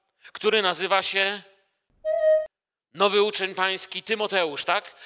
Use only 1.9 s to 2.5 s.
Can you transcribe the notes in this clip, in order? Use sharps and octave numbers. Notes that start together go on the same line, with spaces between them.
D#5
E5
D#5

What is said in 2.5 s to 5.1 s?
nowy uczeń pański Tymoteusz, tak?